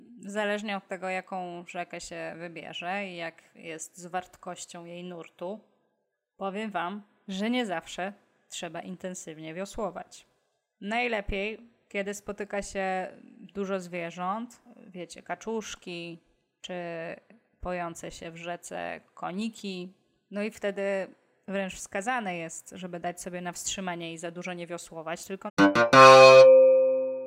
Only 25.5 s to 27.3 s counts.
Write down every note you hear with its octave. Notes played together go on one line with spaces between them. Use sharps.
G2
A#2
C3